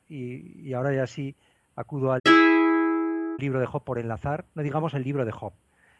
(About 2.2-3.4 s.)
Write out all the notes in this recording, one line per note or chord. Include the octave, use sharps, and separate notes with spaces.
E4 G#4 E5